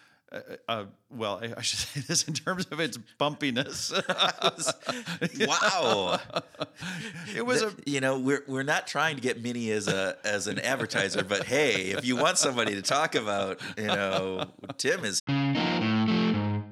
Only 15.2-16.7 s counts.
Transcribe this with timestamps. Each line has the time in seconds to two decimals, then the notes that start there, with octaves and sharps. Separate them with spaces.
15.29 C#3
15.55 F3 A#3 D#4
15.81 A2
16.08 F3 A3
16.34 G#2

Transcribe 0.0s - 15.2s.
uh, uh, well, I, I should say this in terms of its bumpiness. wow, it was a you know we're we're not trying to get Mini as a as an advertiser, but hey, if you want somebody to talk about, you know, Tim is